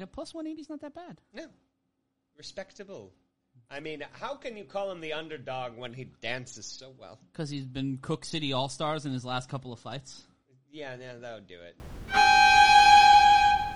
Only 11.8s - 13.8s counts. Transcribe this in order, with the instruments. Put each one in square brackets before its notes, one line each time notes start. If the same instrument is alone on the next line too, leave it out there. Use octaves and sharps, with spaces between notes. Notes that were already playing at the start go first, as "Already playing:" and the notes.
[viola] G5 G#5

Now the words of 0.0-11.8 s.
At plus one eighty is not that bad. No, respectable. I mean, how can you call him the underdog when he dances so well? Because he's been Cook City All Stars in his last couple of fights. Yeah, yeah, that would do it.